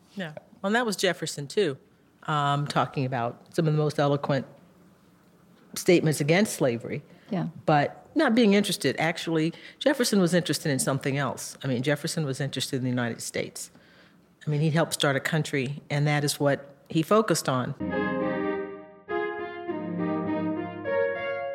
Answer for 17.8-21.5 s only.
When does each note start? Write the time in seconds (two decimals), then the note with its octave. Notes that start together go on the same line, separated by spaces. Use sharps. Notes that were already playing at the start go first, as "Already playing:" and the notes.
Already playing: F2 C#3 G3 C4 D#4
17.91 G#4 C5
18.21 D#4 G4
19.09 F4 G#4
19.39 F4
19.68 G#2 F3 A#3 D#4 F4
19.97 D#4 G4
20.27 D#4
20.57 F4
20.86 A#4 C#5
21.15 C#5 F5